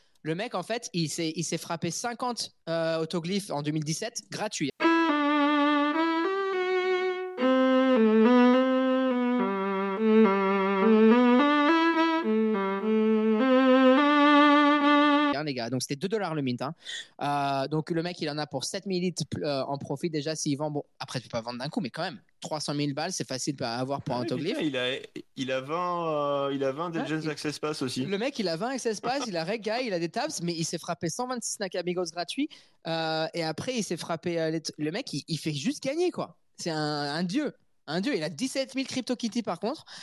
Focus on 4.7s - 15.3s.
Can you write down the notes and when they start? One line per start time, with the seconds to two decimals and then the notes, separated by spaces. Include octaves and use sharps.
4.81 E4
5.09 D4
5.96 E4
6.24 G4
6.53 F#4
7.39 C4
7.96 A3
8.25 B3
8.53 C4
9.11 B3
9.39 G3
9.97 A3
10.25 G3
10.82 A3
11.11 B3
11.40 D4
11.68 E4
11.97 E4
12.26 A3
12.54 G3
12.83 A3
13.40 C4
13.98 D4
14.84 D4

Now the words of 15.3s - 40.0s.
hein, les gars. Donc, c'était 2 dollars le mint. Hein. Euh, donc, le mec, il en a pour 7 litres euh, en profit déjà s'il vend. Bon, après, tu peux pas vendre d'un coup, mais quand même, 300 000 balles, c'est facile à avoir pour un Ouais, autoglyphe. putain, il, a, il a 20, euh, il a 20 Ouais, Legends il- Access Pass aussi. Le mec, il a 20 access pass, il a Guy, il a des tabs, mais il s'est frappé 126 Nakamigos gratuits. Et après, il s'est frappé. les le mec, il, il fait juste gagner, quoi. C'est un, un dieu. Un dieu. Il a 17 000 CryptoKitty, par contre.